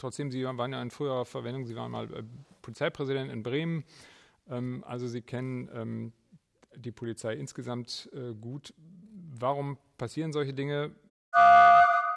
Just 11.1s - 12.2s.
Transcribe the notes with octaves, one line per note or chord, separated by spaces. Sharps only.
F5 D6 D#6 F#6